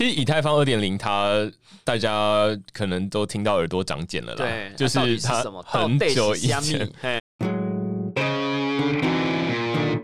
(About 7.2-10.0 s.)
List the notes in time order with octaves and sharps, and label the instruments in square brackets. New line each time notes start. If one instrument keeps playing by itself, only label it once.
[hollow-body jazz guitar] A2 F#3 G#3
[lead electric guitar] C#3 [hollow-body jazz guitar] C5 D#5
[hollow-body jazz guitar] D3
[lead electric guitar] D3 E3 [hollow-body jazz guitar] C4 D#4 F#4
[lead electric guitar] A#2
[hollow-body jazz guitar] B1 D3 D#3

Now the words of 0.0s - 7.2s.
其实以太坊二点零，它大家可能都听到耳朵长茧了啦。对，就是它？很久以前，